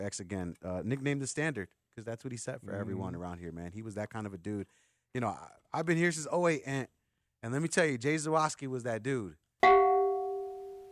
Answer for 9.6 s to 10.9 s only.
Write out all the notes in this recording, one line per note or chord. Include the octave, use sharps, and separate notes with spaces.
G4 F5 F#5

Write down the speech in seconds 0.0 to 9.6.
X again, uh, nicknamed the standard because that's what he set for everyone around here, man. He was that kind of a dude. You know, I, I've been here since 08, and and let me tell you, Jay Zawaski was that dude.